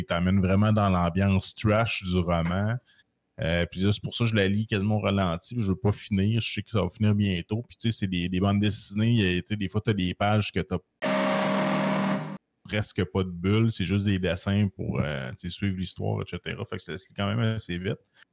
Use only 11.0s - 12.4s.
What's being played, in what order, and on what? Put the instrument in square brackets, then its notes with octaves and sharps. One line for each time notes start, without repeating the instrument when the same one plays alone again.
[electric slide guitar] D#3 G3 C4 C#5 D#5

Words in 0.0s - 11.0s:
Ils t'amènent vraiment dans l'ambiance trash du roman. Euh, puis c'est pour ça que je la lis quasiment ralenti. Je veux pas finir. Je sais que ça va finir bientôt. Puis tu sais, c'est des, des bandes dessinées. sais, des fois, tu as des pages que tu